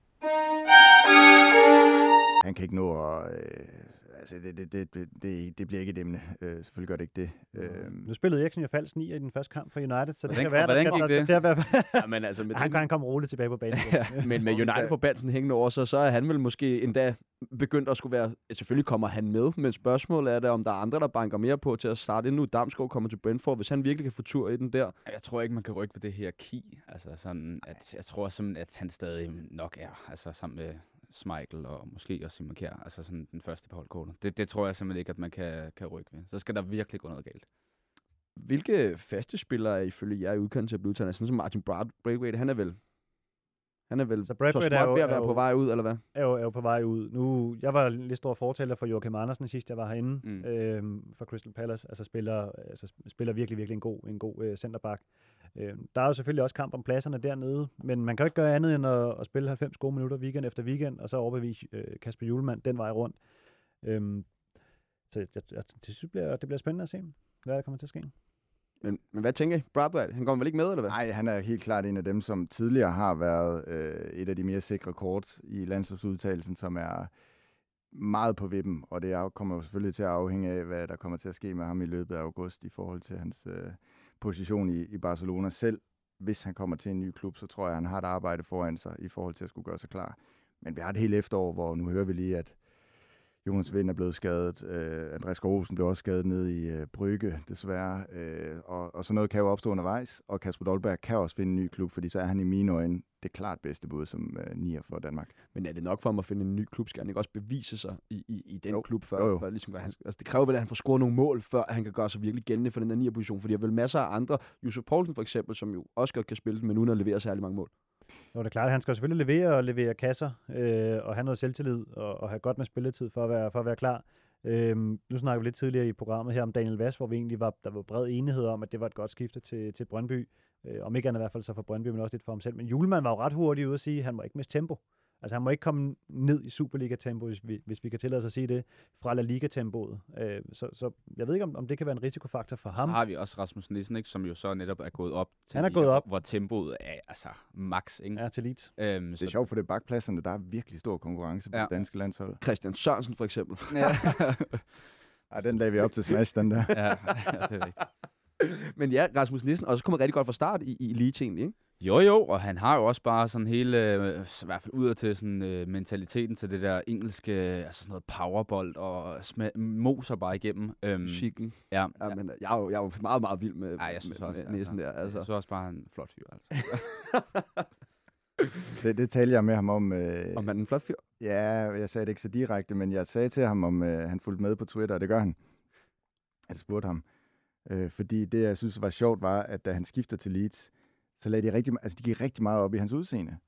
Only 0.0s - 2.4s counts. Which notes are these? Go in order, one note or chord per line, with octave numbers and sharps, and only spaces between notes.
D#4
F#5 G5 A#5 G6
D4 G4 D#6 F6 G#6 C#7
D4 G#4 A#4
A#5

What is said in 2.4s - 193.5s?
han kan ikke nå at... Øh, altså, det, det, det, det, det, det bliver ikke et emne. Øh, selvfølgelig gør det ikke det. Øh, Nu spillede Eriksen jo falsk 9 i den første kamp for United, så det Hvordan- kan være, der skal, der skal det? til at være... Ja, men altså med han, den, kan- han kommer roligt tilbage på banen. ja, men med United på Bansen hængende over, så, så er han vel måske endda begyndt at skulle være... Selvfølgelig kommer han med, men spørgsmålet er det, om der er andre, der banker mere på til at starte nu. Damsgaard kommer til Brentford, hvis han virkelig kan få tur i den der. Jeg tror ikke, man kan rykke ved det her ki. Altså sådan, at jeg tror simpelthen, at han stadig nok er, altså sammen med Smeichel og måske også Simon Kjær, altså sådan den første på holdkortet. Det, det tror jeg simpelthen ikke, at man kan, kan rykke ved. Så skal der virkelig gå noget galt. Hvilke faste spillere er ifølge jer i udkanten til at blive udtaget? Sådan som Martin Braithwaite, han er vel han er vel så, Så så Bradford småt er jo- ved at være jo- på vej ud, eller hvad? er jo, er jo på vej ud. Nu, jeg var lidt stor fortaler for Joachim Andersen sidst, jeg var herinde Mm. øhm, for Crystal Palace. Altså spiller, altså spiller virkelig, virkelig en god, en god øh, centerback. Øh, der er jo selvfølgelig også kamp om pladserne dernede, men man kan jo ikke gøre andet end at, at spille 90 gode minutter weekend efter weekend, og så overbevise øh, Kasper Julemand den vej rundt. Øhm, så jeg, jeg, det, bliver, det bliver spændende at se, hvad der kommer til at ske. Men, men hvad tænker I? Braithwaite, han kommer vel ikke med, eller hvad? Nej, han er helt klart en af dem, som tidligere har været øh, et af de mere sikre kort i landsholdsudtagelsen, som er meget på vippen, og det kommer jo selvfølgelig til at afhænge af, hvad der kommer til at ske med ham i løbet af august i forhold til hans øh, position i, i Barcelona selv. Hvis han kommer til en ny klub, så tror jeg, han har et arbejde foran sig i forhold til at skulle gøre sig klar. Men vi har et helt efterår, hvor nu hører vi lige, at Jonas Vind er blevet skadet. Øh, Andreas Grosen blev også skadet ned i øh, Brygge, desværre. Øh, og, og så noget kan jo opstå undervejs, og Kasper Dolberg kan også finde en ny klub, fordi så er han i mine øjne det klart bedste bud som øh, nier for Danmark. Men er det nok for ham at finde en ny klub? Skal han ikke også bevise sig i, i, i den Jo. klub før? Jo, jo. før ligesom, han, altså, det kræver vel, at han får scoret nogle mål, før han kan gøre sig virkelig gældende for den der 9 position. Fordi der er vel masser af andre, Josef Poulsen for eksempel, som jo også godt kan spille den, men uden at levere særlig mange mål. Jo, det er klart, at han skal selvfølgelig levere og levere kasser, øh, og have noget selvtillid, og, og have godt med spilletid for at være, for at være klar. Øhm, nu snakker vi lidt tidligere i programmet her om Daniel Vass, hvor vi egentlig var, der var bred enighed om, at det var et godt skifte til, til Brøndby. Øh, om ikke andet i hvert fald så for Brøndby, men også lidt for ham selv. Men Julemand var jo ret hurtig ude at sige, at han må ikke miste tempo. Altså han må ikke komme ned i Superliga-tempo, hvis vi, hvis vi kan tillade os at sige det, fra La Liga-tempoet. Øh, så, så jeg ved ikke, om, om det kan være en risikofaktor for ham. Så har vi også Rasmus Nissen, ikke, som jo så netop er gået op til Han er gået op. hvor tempoet er altså max. Ikke? Ja, til Leeds. Øhm, Det er sjovt, for det er bakpladserne, der er virkelig stor konkurrence på Ja. det danske landshold. Christian Sørensen for eksempel. Ja, Ej, den lagde vi op til smash, den der. ja, ja, det er rigtigt. Men ja, Rasmus Nissen også kommet rigtig godt fra start i, i Leeds egentlig, ikke? Jo, jo, og han har jo også bare sådan hele, øh, i hvert fald ud til sådan øh, mentaliteten til det der engelske, altså sådan noget powerbold og sma- moser bare igennem. Øhm, Musikken. ja, Ja, ja. men jeg er jo, jeg er jo meget, meget vild med, Ej, jeg synes med, også, med Nissen der. Jeg Altså. synes også bare, han er en flot fyr. Altså. Det, det talte jeg med ham om. Øh, Om han er en flot fyr. Ja, jeg sagde det ikke så direkte, men jeg sagde til ham, om øh, han fulgte med på Twitter, og det gør han. Jeg spurgte ham. Øh, fordi det, jeg synes var sjovt, var, at da han skifter til Leeds, så lagde de, rigtig, altså, de gik rigtig meget op i hans udseende.